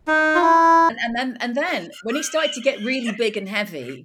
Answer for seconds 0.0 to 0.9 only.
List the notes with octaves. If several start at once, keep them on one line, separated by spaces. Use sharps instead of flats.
D#4
F4
E4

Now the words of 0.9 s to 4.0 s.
And, and then and then when he started to get really big and heavy, it